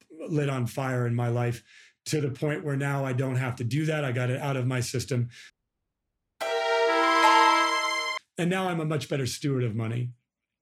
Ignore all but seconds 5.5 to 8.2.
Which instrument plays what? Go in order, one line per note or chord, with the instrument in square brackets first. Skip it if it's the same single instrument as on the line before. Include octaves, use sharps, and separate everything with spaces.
[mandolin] G4 E5 [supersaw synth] A#4
[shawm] E4 [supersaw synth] C6
[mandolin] D#5 A5 A#5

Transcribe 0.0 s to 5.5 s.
lit on fire in my life to the point where now I don't have to do that. I got it out of my system,